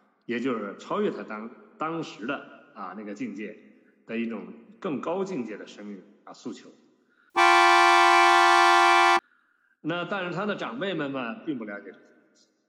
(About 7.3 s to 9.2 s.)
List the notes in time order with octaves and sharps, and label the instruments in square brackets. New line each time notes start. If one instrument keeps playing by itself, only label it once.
[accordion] F4 G5 A5 B5 C#6 D6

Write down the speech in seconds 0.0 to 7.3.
也就是超越它当当时的啊那个境界的一种更高境界的生命啊诉求。